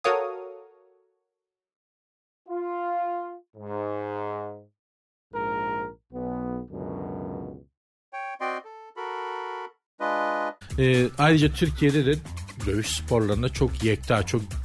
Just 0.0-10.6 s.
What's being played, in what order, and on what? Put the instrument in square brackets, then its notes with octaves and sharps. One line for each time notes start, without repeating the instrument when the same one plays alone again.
[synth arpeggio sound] F#4 A4 A#4 C#5 F5 D#6
[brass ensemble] F4
G#2
[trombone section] A#1 G#2 A#4
B1 B3
C#2 F#2 B2 D3
[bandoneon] C#5 G5
C4 F#4 D5 D#5 G5 C6
A4
F#4 A4 A#4 B5
G#3 D4 F4 B4 D#5